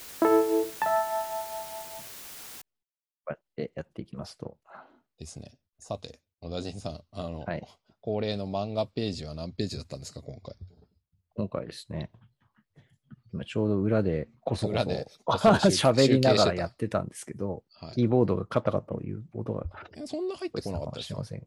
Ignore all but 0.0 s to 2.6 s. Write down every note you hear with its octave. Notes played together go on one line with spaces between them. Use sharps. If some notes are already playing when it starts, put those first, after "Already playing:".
E4 A4
E5 A5